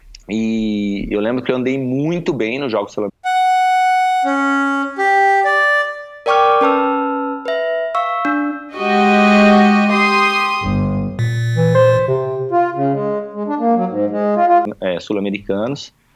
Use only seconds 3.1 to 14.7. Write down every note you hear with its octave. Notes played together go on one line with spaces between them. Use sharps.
F#5
C#4
G4
D5
A#4 D5 G5 C#6 D6 F6
C#4 B4 A5 E6
B4 E5
F5 C#6 E6
D4
G#3 F#4 G4 D#5
G4 C6 D#6
G1
A#2
E3
C5
C3
F4
C#3
G#3
G#3
D4
A#3
F#3
G#2
G#3
F4
F4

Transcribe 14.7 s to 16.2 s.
é, sul-americanos.